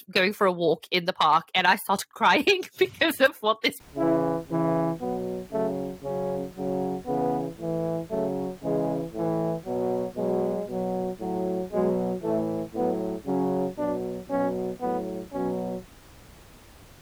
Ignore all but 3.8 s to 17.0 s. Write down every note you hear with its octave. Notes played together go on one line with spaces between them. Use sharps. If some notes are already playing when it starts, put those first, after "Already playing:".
C#3 E3 E4
C#3 E3
B2 F#3 B3
C#3 F#3 A3
C#3 F#3 C#4
C#3 F#3
C#3 E3 B3
A2 E3
C#3 F#3 A3
C#3 E3 G#3
A2 E3
B2 F#3
B2 F#3 G#3
B2 F#3
A2 F#3
B2 F#3 G#3
A2 E3 A3
A2 F#3 B3
C#3 F#3 C#4
B2 F#3 D4
B2 F#3 C#4
A2 F#3 B3
B2 F#3 C#4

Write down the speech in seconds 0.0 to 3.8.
going for a walk in the park and I started crying because of what this